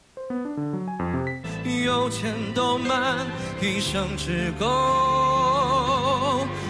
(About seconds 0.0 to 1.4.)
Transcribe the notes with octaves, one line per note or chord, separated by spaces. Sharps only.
C5
B3
D4
D3
F#3
G#5
F2
C3
B6